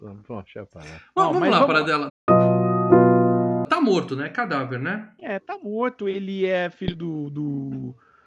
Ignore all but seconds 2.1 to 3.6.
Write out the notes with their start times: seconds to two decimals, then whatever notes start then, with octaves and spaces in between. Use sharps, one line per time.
2.28 B2 F#3 B3 F4 D#5 D#6
2.90 B2 F#3 B3 F4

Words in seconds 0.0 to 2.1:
Bom, deixa eu parar. Vamos, Não, vamos mas lá, vamos- Paradela.